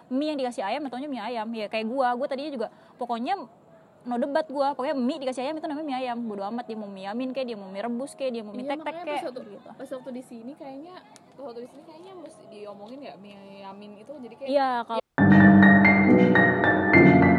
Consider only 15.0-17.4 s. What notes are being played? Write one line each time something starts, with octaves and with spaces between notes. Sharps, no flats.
G#1 G2 D3 A6
A#6
A6
A#6
C7
B1 B2 G#3 B3 D4
A#6
A6
F#2 D3 F3 A#3 C#4 C7
B6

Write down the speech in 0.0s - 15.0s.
Mie yang dikasih ayam taunya mie ayam. Ya kayak gue gue tadinya juga pokoknya no debat gue pokoknya mie dikasih ayam itu namanya mie ayam bodo amat dia mau mie yamin kayak dia mau mie rebus kayak dia mau mie Iya, tek tek kayak pas waktu, gitu pas waktu di sini kayaknya pas waktu di sini kayaknya mesti diomongin ya mie yamin itu jadi kayak Iya, kalau-